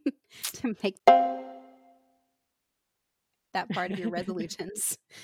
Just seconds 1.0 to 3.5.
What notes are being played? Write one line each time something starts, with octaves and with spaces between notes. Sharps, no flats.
C4 F5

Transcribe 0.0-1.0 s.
to make